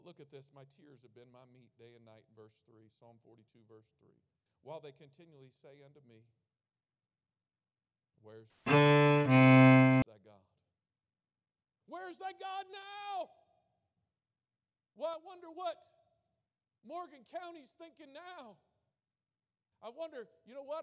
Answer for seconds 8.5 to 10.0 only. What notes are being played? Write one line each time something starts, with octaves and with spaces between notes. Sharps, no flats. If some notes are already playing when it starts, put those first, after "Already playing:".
D3
C3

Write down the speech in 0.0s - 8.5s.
look at this my tears have been my meat day and night, verse 3, Psalm 42, verse 3. While they continually say unto me, Where's